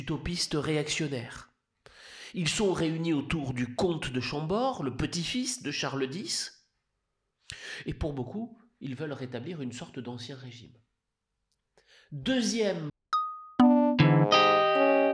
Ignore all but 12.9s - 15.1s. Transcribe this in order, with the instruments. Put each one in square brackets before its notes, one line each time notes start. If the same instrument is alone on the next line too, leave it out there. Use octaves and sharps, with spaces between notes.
[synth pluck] D#6
[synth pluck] B3 [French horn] D4
[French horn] G#2 [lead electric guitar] D3 E3
[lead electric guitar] G4 D#5
[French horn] C#4